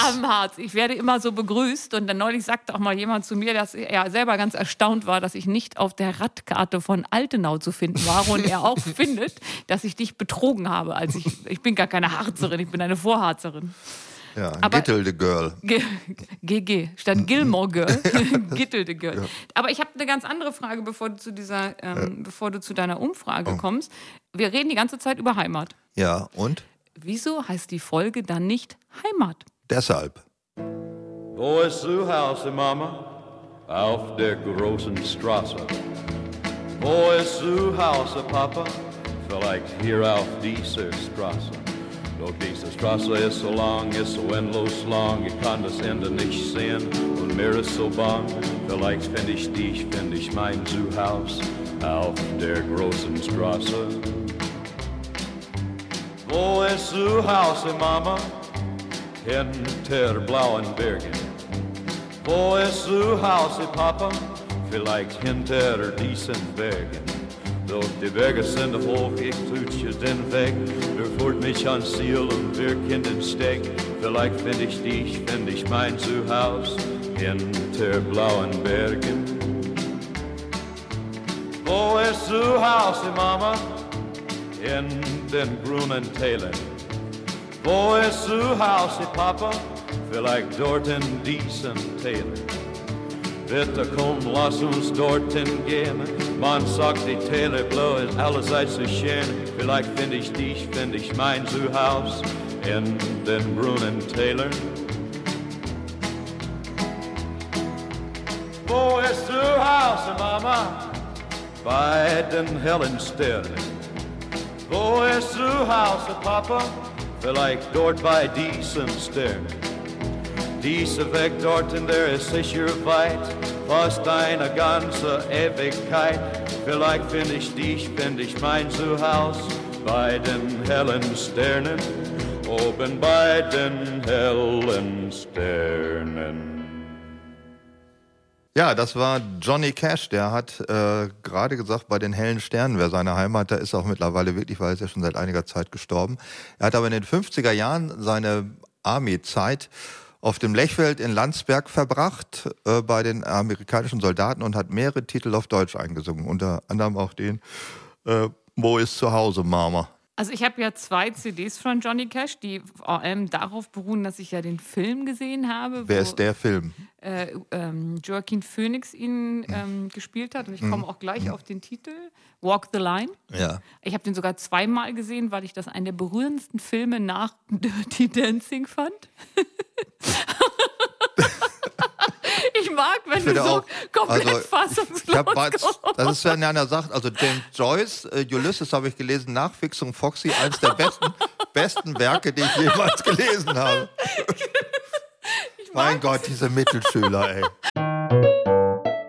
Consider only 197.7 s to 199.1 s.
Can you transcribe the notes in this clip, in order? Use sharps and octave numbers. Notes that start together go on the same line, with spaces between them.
D#3
B2
C#5
G2
E5